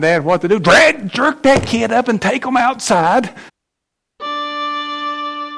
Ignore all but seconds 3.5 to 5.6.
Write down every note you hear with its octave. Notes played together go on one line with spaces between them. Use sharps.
D4 D5